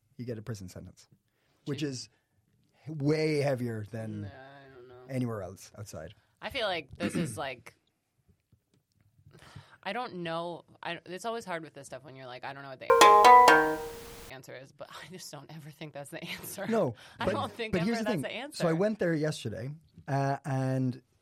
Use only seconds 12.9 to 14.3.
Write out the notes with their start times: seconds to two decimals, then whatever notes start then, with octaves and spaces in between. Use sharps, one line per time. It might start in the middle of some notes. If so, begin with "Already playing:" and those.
Already playing: A#4 C5
13.01 G#3
13.24 B3
13.48 D#3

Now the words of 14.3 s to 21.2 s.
answer is, but I just don't ever think that's the answer. No, I don't think but ever here's the that's thing. the answer. So I went there yesterday, uh, and